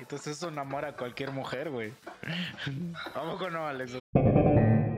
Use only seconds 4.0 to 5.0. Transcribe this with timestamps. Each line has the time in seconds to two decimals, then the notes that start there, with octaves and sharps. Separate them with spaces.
4.15 C3
4.25 G2
4.36 D3
4.46 D3
4.56 A2